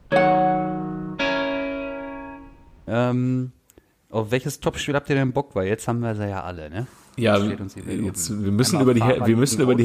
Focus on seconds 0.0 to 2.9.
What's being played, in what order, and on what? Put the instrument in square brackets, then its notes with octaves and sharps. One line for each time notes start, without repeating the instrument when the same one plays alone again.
[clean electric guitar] D#3 F#3 [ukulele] C#5 F#5
[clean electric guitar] C#4 E4 A#4